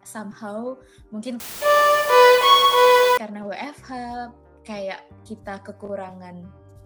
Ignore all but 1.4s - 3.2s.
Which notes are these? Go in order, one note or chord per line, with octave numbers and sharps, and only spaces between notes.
D5
B4
C#6
B4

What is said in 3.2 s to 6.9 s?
karena WFH kayak kita kekurangan